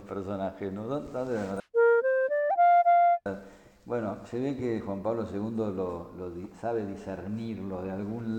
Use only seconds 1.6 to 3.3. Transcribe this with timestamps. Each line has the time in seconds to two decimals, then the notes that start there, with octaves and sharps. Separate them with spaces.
1.75 A#4
2.03 C5
2.30 D5
2.51 G5
2.57 F5
2.85 F5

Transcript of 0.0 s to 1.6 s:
personajes, ¿no?